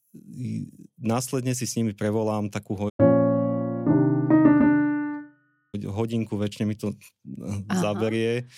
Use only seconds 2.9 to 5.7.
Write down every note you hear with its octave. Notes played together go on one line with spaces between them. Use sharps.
A#2 F3 C#4
C3 D#3 D4
D#4
D4
D4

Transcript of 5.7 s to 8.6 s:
hodinku, väčšine mi to Aha. zaberie.